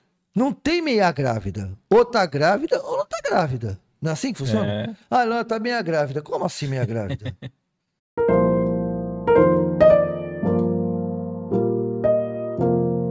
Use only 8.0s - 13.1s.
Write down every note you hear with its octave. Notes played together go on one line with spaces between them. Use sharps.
A#4
C2 A#2 F3 A#3 C5
A#4
F2 D#3 A#3 C5
D#5
D5
G2 F3 A#3
A#2 G3 A#3
D#5
F2 C3 F3 A#3